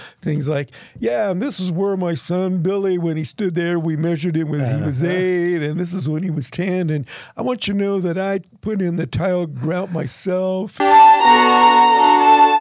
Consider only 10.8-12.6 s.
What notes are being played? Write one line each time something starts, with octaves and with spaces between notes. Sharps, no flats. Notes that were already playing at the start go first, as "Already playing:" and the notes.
Already playing: D4 G4
A5
B3 D4 F#4 A4 A#5
A#5
D4 F#4 A4
A5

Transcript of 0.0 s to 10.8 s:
Things like, yeah, and this is where my son Billy, when he stood there, we measured him when he was Uh-huh. eight, and this is when he was 10. And I want you to know that I put in the tile grout myself.